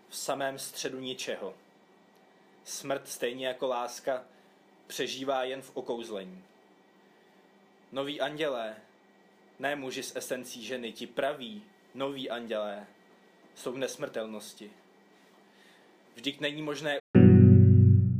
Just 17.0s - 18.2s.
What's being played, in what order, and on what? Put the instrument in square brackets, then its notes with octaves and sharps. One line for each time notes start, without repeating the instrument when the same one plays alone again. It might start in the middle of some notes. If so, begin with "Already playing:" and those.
[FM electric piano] G2 B2 E3 F#3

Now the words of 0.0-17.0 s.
v samém středu ničeho. Smrt, stejně jako láska, přežívá jen v okouzlení. Noví andělé, ne muži s esencí ženy, ti praví, noví andělé, jsou v nesmrtelnosti. Vždyť není možné